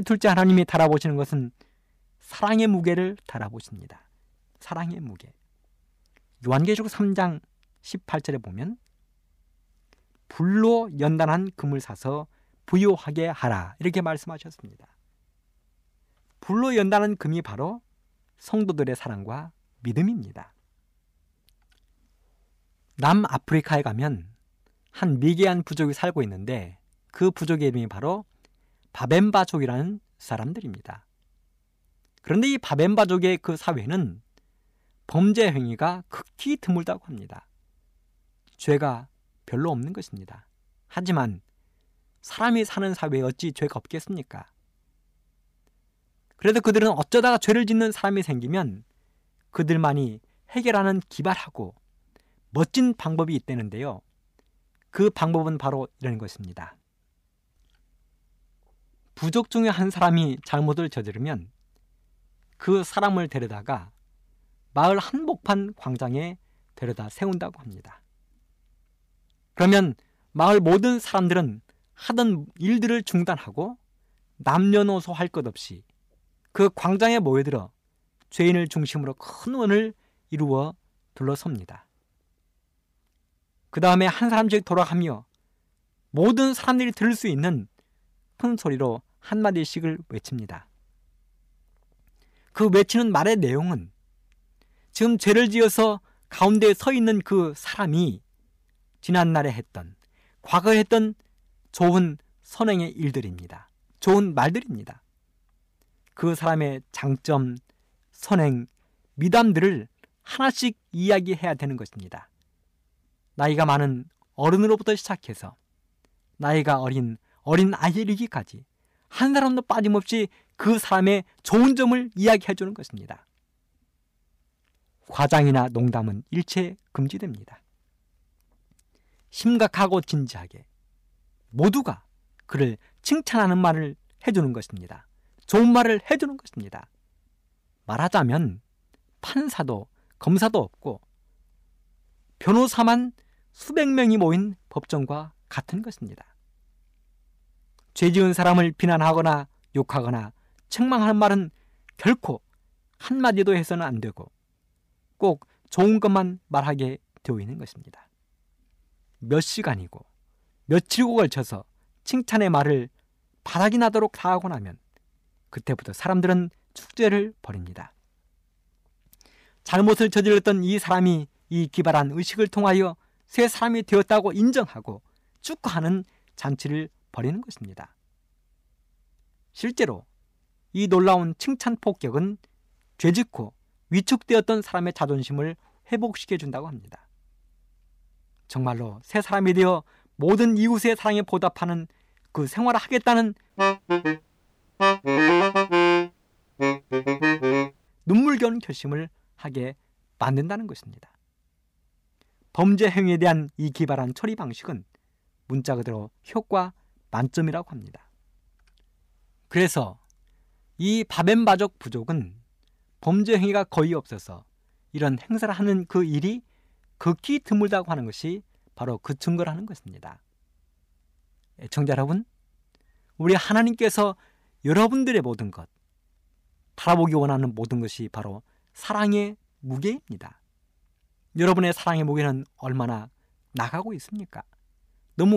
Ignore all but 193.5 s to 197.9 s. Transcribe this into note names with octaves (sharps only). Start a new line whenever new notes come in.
G3
F3
D#3
G3
C#3
D#3
F3
G3
G3
F3
C#3
C3
C#3
D#3
C3
C#3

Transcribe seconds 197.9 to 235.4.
눈물겨운 결심을 하게 만든다는 것입니다. 범죄 행위에 대한 이 기발한 처리 방식은 문자 그대로 효과 만점이라고 합니다. 그래서 이 바벤바족 부족은 범죄 행위가 거의 없어서 이런 행사를 하는 그 일이 극히 드물다고 하는 것이 바로 그 증거라는 것입니다. 애청자 여러분, 우리 하나님께서 여러분들의 모든 것, 바라보기 원하는 모든 것이 바로 사랑의 무게입니다. 여러분의 사랑의 무게는 얼마나 나가고 있습니까? 너무